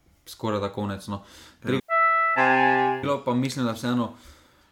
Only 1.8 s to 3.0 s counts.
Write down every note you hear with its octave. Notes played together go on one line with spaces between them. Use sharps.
E5
C3 G#5 A5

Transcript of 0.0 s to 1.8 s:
skoraj da konec. No. Tri ja.